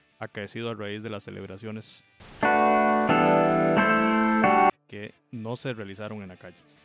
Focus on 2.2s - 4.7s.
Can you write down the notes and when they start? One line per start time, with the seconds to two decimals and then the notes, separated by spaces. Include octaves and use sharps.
2.43 A3 D4 F#4 B4
3.09 E3 G3 B3 D4 A4
3.77 A3 E4 A4 C5
4.44 G3 D4 F#4